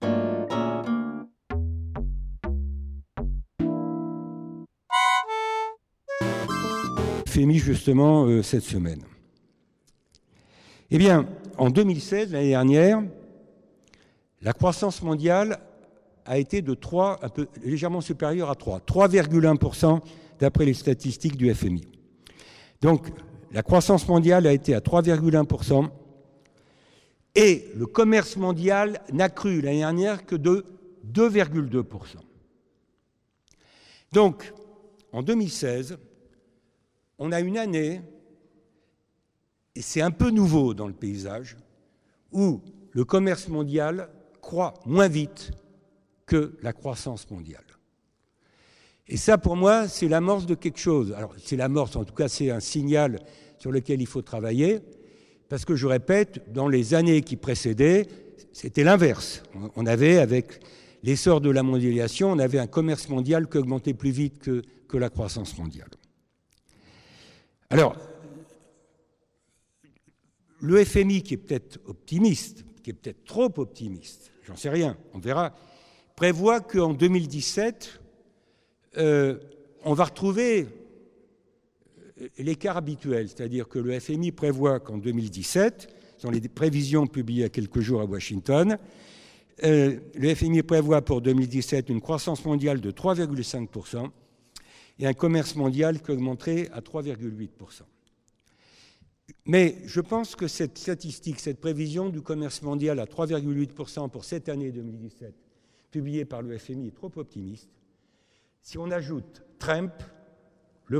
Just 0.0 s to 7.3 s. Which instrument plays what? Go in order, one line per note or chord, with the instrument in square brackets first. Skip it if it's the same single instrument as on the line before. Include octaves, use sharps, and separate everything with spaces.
[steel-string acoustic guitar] G#2 F#3 A3 A#3 D4 F4
D2 A#2 C#4 G#4 E5 A#5
D2 A#3
[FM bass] E2
F#1
C#2
F#1
[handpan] E3 A#3 D4 E4
[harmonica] F#5 B5 C6
A4
[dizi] C#5
[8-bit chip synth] A#2 G3 E4
[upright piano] F#1 D#4 [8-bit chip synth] C6 E6 G6 [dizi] D6
[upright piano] A3 A4
B1
[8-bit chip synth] E2 B2 G#3 [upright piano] G4 A4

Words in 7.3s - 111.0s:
FMI justement euh, cette semaine. Eh bien, en 2016, l'année dernière, la croissance mondiale a été de 3, un peu légèrement supérieure à 3, 3,1% d'après les statistiques du FMI. Donc la croissance mondiale a été à 3,1%. Et le commerce mondial n'a cru l'année dernière que de 2,2%. Donc, en 2016, on a une année, et c'est un peu nouveau dans le paysage, où le commerce mondial croît moins vite que la croissance mondiale. Et ça, pour moi, c'est l'amorce de quelque chose. Alors, c'est l'amorce, en tout cas, c'est un signal sur lequel il faut travailler, parce que je répète, dans les années qui précédaient, c'était l'inverse. On avait, avec l'essor de la mondialisation, on avait un commerce mondial qui augmentait plus vite que, que la croissance mondiale. Alors, le FMI, qui est peut-être optimiste, qui est peut-être trop optimiste, j'en sais rien, on verra, prévoit qu'en 2017, euh, on va retrouver l'écart habituel, c'est-à-dire que le FMI prévoit qu'en 2017, dans les prévisions publiées il y a quelques jours à Washington, euh, le FMI prévoit pour 2017 une croissance mondiale de 3,5% et un commerce mondial qui augmenterait à 3,8%. Mais je pense que cette statistique, cette prévision du commerce mondial à 3,8% pour cette année 2017, publiée par le FMI, est trop optimiste. Si on ajoute Trump, le